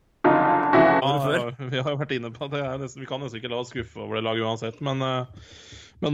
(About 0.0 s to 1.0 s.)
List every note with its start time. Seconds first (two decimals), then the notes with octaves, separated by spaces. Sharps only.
0.24 F#1 F2 D3 D#4 F4
0.73 F1 F2 C#3 E3 E4 F#4